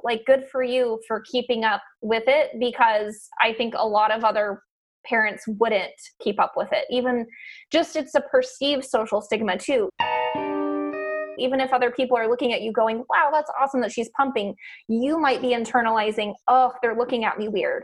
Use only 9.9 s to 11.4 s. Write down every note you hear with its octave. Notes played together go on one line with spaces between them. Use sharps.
B4 D#5 F#5 A5 A#5
D4 G4
D#5